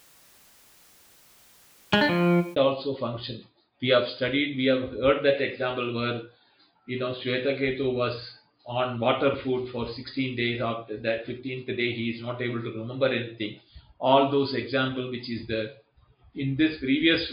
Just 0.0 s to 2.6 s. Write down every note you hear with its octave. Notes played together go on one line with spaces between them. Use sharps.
G#3
D4
F3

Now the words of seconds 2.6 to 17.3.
also function. We have studied, we have heard that example where you know Shwetaketu was on water food for 16 days. After that 15th day, he is not able to remember anything. All those example which is there. In this previous